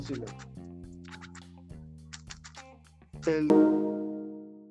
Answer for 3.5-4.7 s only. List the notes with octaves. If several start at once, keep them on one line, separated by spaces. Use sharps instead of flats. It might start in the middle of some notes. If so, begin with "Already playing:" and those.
Already playing: G#3 D#4 F#4 A#4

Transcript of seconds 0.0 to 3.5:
single? El